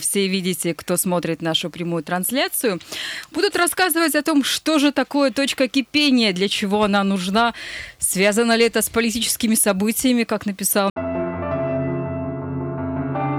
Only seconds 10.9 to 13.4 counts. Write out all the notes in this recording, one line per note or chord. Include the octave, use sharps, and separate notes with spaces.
F2 E5
F3
F2
D5
C#3 E5
F2
F3
F2
C#3
F2
F3
F2
C#3
D4 G5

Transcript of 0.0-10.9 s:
все видите, кто смотрит нашу прямую трансляцию, будут рассказывать о том, что же такое точка кипения, для чего она нужна, связано ли это с политическими событиями, как написал